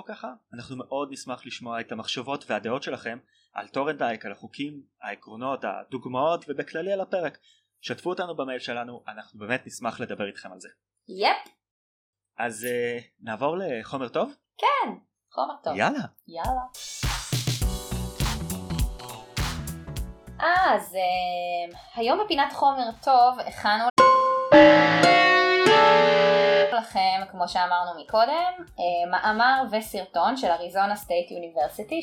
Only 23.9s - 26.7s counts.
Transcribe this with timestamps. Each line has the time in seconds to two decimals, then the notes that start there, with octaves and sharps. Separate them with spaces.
23.98 C5 C6 C#6
24.52 E3 C#4 D#4 D5
25.03 F#4 C5 F5
25.66 G#4 A4 D5